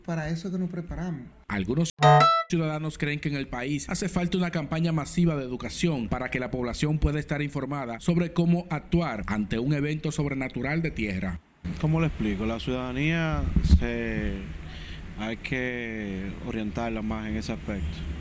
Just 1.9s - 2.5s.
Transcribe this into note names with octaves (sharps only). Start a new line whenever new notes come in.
D3 D#5
E5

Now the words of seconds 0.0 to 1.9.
para eso es que nos preparamos. Algunos